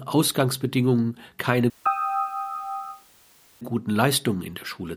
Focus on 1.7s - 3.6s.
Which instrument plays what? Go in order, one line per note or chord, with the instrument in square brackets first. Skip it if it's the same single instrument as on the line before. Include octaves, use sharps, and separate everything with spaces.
[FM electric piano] G5 D#6 E6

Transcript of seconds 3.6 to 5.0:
guten Leistungen in der Schule